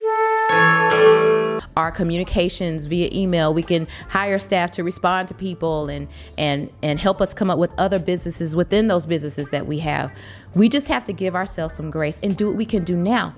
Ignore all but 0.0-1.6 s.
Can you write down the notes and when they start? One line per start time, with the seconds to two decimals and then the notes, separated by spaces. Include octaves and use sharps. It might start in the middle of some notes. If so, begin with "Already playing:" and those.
0.01 A4
0.49 E3 C#5
0.90 G3 A3